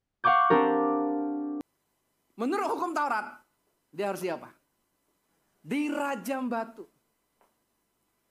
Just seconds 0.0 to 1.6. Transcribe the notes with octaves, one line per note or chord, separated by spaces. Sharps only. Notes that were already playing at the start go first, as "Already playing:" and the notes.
F5 F#5 C#6 D6 G6
C4 D4 G4 A#4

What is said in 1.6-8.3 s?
Menurut hukum Taurat, dia harus siapa? Dirajam batu.